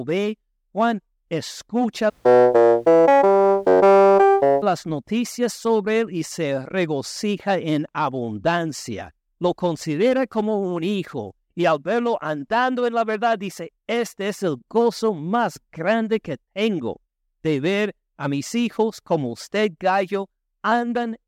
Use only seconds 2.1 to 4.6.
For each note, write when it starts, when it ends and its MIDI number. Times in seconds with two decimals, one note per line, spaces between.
2.25 2.47 47
2.54 2.75 46
2.87 3.03 52
3.08 3.21 61
3.23 3.56 55
3.66 3.78 42
3.82 4.17 55
4.20 4.36 67
4.42 4.56 49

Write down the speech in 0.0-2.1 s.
ve, Juan escucha